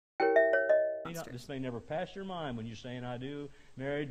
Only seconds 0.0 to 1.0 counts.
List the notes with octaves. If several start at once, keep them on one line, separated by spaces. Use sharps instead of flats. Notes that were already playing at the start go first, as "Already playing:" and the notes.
E4 G4 A#4 C#5 G5
E5
C#5
D#5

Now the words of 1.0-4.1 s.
not, monsters. this may never pass your mind when you're saying I do married,